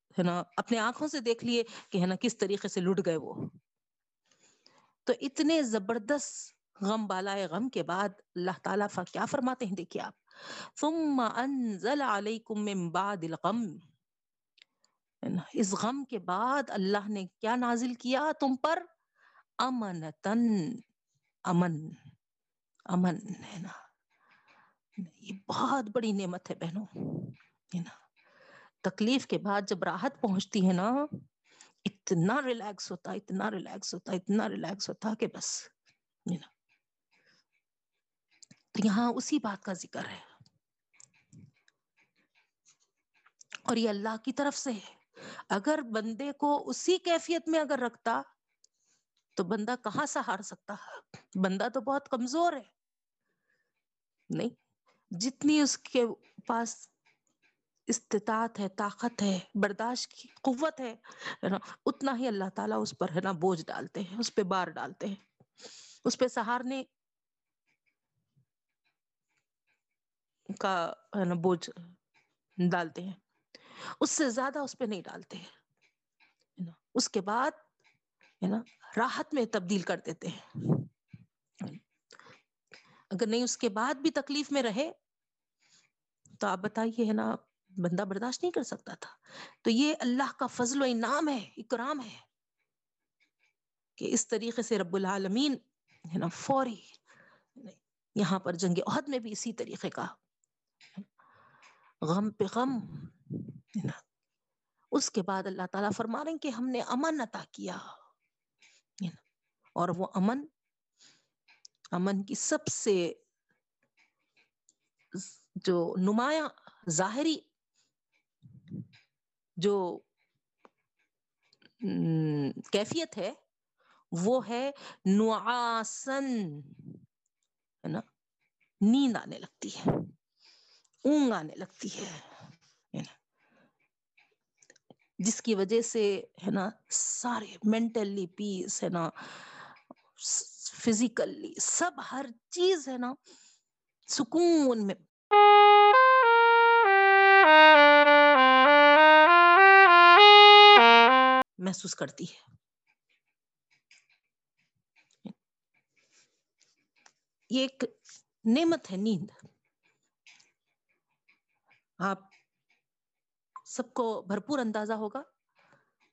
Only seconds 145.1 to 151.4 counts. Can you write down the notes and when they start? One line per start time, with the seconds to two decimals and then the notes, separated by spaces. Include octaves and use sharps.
145.32 G#4
145.93 C5
146.23 A#4
146.85 G4
147.44 D#4
147.75 D4
148.05 D4
148.35 C4
148.65 D4
148.96 D#4
149.27 F4
149.57 G4
149.87 F4
150.17 G#4
150.78 A#3
151.08 C4